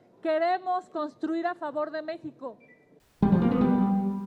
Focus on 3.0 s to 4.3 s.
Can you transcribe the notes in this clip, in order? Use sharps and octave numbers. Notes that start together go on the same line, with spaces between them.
G3
F3
A#3
B3
G3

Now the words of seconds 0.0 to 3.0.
queremos construir a favor de México.